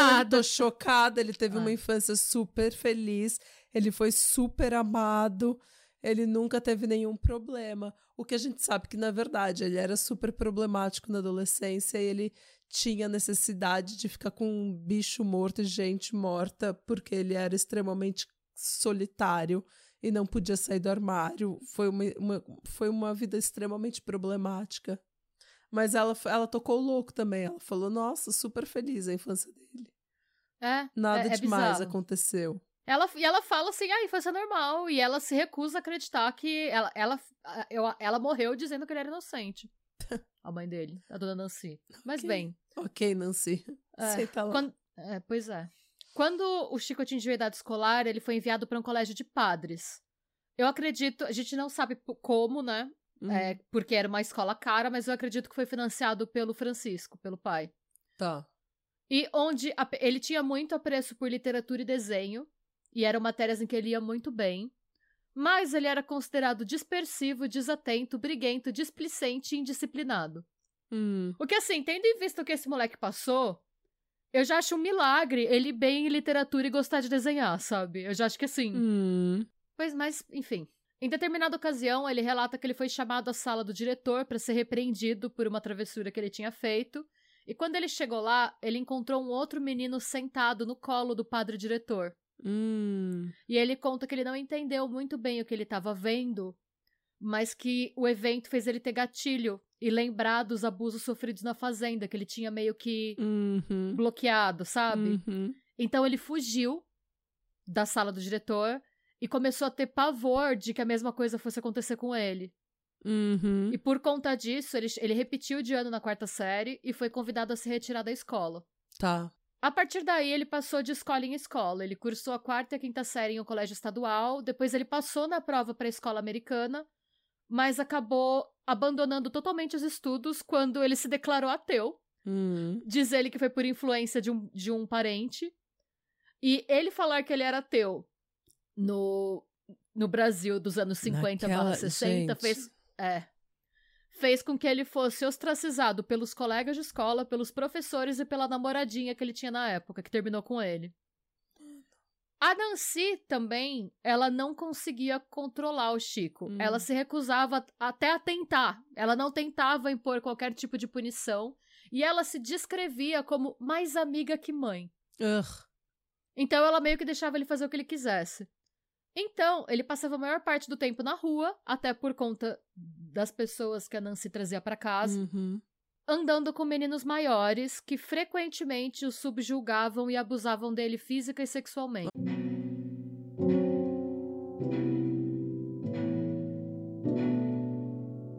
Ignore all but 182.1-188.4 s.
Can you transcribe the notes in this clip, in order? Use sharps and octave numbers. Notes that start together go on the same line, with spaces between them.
B2 F#3 C4
F#2 F#3 C4
C3 G3 B3 E4
A2 E3 B3
B2 A3 D4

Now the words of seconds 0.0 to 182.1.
falando. Tô chocada. Ele teve ah. uma infância super feliz. Ele foi super amado. Ele nunca teve nenhum problema. O que a gente sabe que, na verdade, ele era super problemático na adolescência e ele tinha necessidade de ficar com um bicho morto e gente morta porque ele era extremamente solitário e não podia sair do armário. Foi uma, uma foi uma vida extremamente problemática. Mas ela, ela tocou louco também. Ela falou, nossa, super feliz a infância dele. É. Nada é, é demais bizarro. aconteceu. Ela, e ela fala assim, ah, infância é normal. E ela se recusa a acreditar que ela, ela, eu, ela morreu dizendo que ele era inocente. a mãe dele, a dona Nancy. Mas Ok. bem. Ok, Nancy. É, Senta lá. Quando- é, pois é. Quando o Chico atingiu a idade escolar, ele foi enviado para um colégio de padres. Eu acredito, a gente não sabe como, né? Hum, É, porque era uma escola cara, mas eu acredito que foi financiado pelo Francisco, pelo pai. Tá. E onde a- ele tinha muito apreço por literatura e desenho, e eram matérias em que ele ia muito bem, mas ele era considerado dispersivo, desatento, briguento, displicente e indisciplinado. Hum, O que assim, tendo em vista o que esse moleque passou, eu já acho um milagre ele ir bem em literatura e gostar de desenhar, sabe? Eu já acho que assim. hum. Pois, mas, enfim. Em determinada ocasião, ele relata que ele foi chamado à sala do diretor para ser repreendido por uma travessura que ele tinha feito. E quando ele chegou lá, ele encontrou um outro menino sentado no colo do padre diretor. Hum. E ele conta que ele não entendeu muito bem o que ele estava vendo, mas que o evento fez ele ter gatilho e lembrar dos abusos sofridos na fazenda, que ele tinha meio que Uhum. bloqueado, sabe? Uhum. Então ele fugiu da sala do diretor e começou a ter pavor de que a mesma coisa fosse acontecer com ele. Uhum. E por conta disso, ele, ele repetiu de ano na quarta série e foi convidado a se retirar da escola. Tá. A partir daí, ele passou de escola em escola. Ele cursou a quarta e a quinta série em um colégio estadual, depois ele passou na prova para a escola americana, mas acabou abandonando totalmente os estudos quando ele se declarou ateu. Hum. Diz ele que foi por influência de um, de um parente. E ele falar que ele era ateu no, no Brasil dos anos 50 Naquela- 60 gente. fez. É. Fez com que ele fosse ostracizado pelos colegas de escola, pelos professores e pela namoradinha que ele tinha na época, que terminou com ele. A Nancy também, ela não conseguia controlar o Chico. Hum. Ela se recusava até a tentar. Ela não tentava impor qualquer tipo de punição. E ela se descrevia como mais amiga que mãe. Ugh. Então ela meio que deixava ele fazer o que ele quisesse. Então, ele passava a maior parte do tempo na rua, até por conta das pessoas que a Nancy trazia pra casa, Uhum. andando com meninos maiores que frequentemente o subjugavam e abusavam dele física e sexualmente.